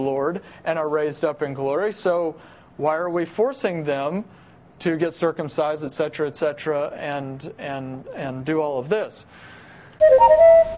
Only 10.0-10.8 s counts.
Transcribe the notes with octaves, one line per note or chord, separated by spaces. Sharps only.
D#5
C5
A#5
D#5
E5